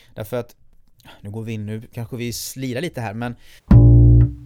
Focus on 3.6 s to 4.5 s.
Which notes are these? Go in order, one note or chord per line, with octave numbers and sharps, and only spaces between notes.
A#1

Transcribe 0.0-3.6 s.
Därför att, nu går vi in, nu kanske vi slirar lite här men